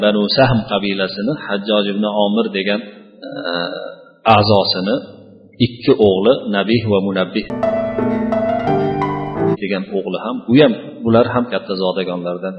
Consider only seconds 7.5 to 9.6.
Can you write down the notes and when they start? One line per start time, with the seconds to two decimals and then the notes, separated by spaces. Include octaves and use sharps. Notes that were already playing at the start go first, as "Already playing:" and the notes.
Already playing: B2 A3 D5
7.63 E5
7.98 B2 A3
8.32 E5
8.49 F5
8.59 F5
8.67 D3 G3 G5
9.02 B5
9.35 A2 E3 G3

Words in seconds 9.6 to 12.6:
degan o'g'li ham u ham bular ham katta zodagonlardan